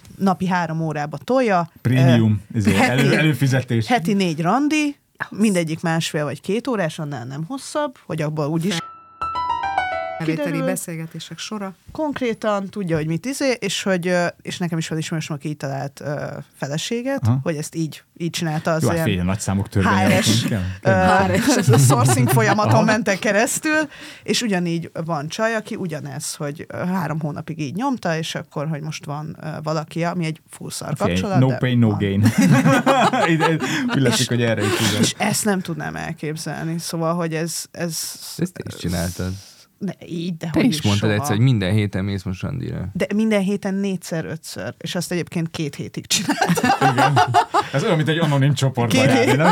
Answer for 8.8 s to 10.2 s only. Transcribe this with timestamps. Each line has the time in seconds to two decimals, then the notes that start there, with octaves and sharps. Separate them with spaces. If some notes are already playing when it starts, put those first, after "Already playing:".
Already playing: E6
9.22 E6
9.35 B5
9.49 A#5
9.63 G5
9.78 F#5
9.92 E5